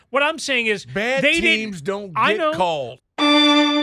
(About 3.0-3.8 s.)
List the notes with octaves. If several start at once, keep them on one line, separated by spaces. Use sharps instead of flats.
D4 D6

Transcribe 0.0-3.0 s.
What I'm saying is, Bad they teams don't I get know, calls.